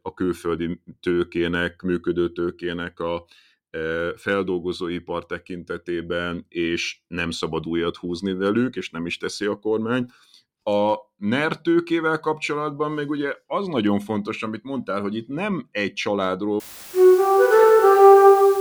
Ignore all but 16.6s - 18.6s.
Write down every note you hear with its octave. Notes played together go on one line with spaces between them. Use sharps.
F#4
G4
B4
A4
G4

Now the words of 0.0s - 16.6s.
a külföldi tőkének, működő tőkének a e, feldolgozóipar tekintetében, és nem szabad újat húzni velük, és nem is teszi a kormány. A NER tőkével kapcsolatban még ugye az nagyon fontos, amit mondtál, hogy itt nem egy családról